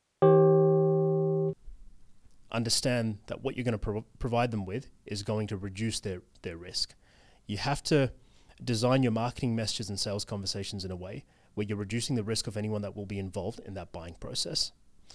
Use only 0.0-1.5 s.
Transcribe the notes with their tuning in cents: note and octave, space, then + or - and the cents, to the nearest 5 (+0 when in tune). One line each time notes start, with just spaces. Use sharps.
D#3 +45 G4 +0 C#5 -45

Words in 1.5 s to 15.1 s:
understand that what you're going to pro- provide them with is going to reduce their, their risk? You have to design your marketing messages and sales conversations in a way where you're reducing the risk of anyone that will be involved in that buying process.